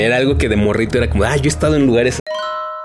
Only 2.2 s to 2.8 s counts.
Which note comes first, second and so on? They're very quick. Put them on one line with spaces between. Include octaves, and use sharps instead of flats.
D#5 B5 C6 F#6 E6